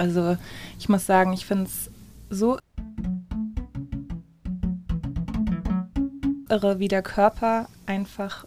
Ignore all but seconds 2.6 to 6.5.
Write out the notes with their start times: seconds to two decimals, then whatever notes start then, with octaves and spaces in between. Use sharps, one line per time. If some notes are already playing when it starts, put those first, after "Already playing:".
2.78 A3
2.98 E3
3.04 F#3
3.31 A3
3.57 B3
3.75 C#3
3.92 C#3
4.10 E3
4.45 F#3
4.63 F#3
4.89 E3
5.03 C#3
5.16 E3
5.28 B3
5.34 A3
5.47 F#3
5.51 E3
5.65 A3
5.69 F#3
5.96 C#4
6.23 C#4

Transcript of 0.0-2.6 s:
Also ich muss sagen, ich finde es so